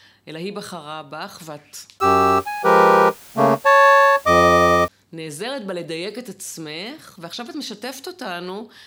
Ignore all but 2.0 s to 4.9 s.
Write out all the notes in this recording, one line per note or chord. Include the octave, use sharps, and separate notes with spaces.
F#2 G4 E6
G#5
F3 G#3 G4 A#4 B4
C#3 A3 A#3
C#5 A5
F2 D#5 D6